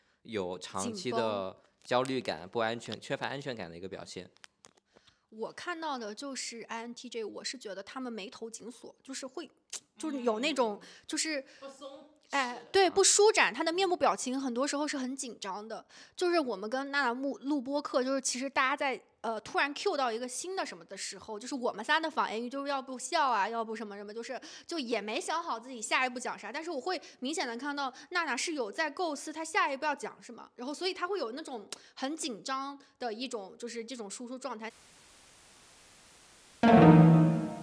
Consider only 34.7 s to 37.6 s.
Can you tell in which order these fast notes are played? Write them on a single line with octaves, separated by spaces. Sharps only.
A#3 A3 F#3 E3 D#4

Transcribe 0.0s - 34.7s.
有长期的。焦虑感、不安全、缺乏安全感的一个表现。我看到的就是 INTJ，我是觉得他们眉头紧锁，就是会，就是有那种就是不松。哎，对，不舒展，他的面部表情很多时候是很紧张的。就是我们跟娜娜录录播课，就是其实大家在呃突然 Q 到一个新的什么的时候，就是我们仨的反应就是要不笑啊，要不什么什么，就是就也没想好自己下一步讲啥。但是我会明显的看到娜娜是有在构思她下一步要讲什么，然后所以她会有那种很紧张的一种就是这种输出状态。